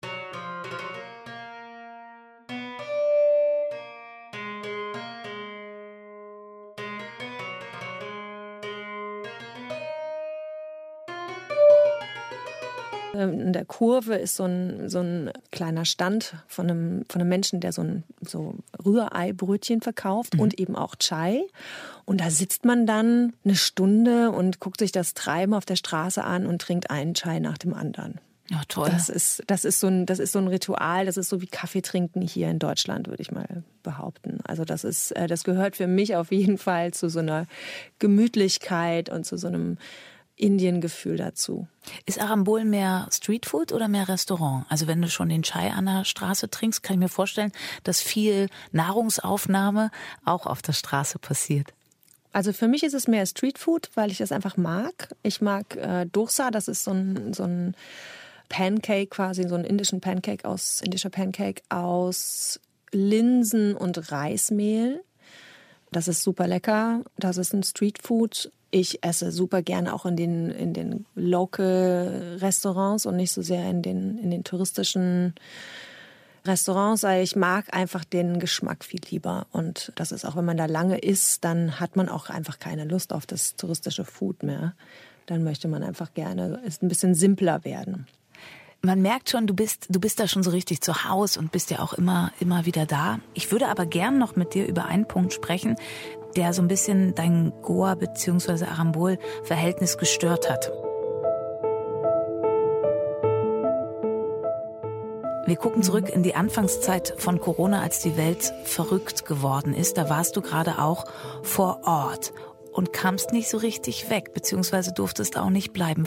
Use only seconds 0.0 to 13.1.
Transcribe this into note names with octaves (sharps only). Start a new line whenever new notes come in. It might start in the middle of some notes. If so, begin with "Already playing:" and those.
F#3
F3
F#3
F3
F#3
A#3
A#3
B3
D4
A#3
G#3
G#3
A#3
G#3
G#3
A#3
B3
F#3
A#3
F3
F#3
G#3
G#3
A#3
A#3
B3
D#4
F4
F#4
D5
B4
A#4
G#4
A#4
B4
D#5
B4
A#4
G#4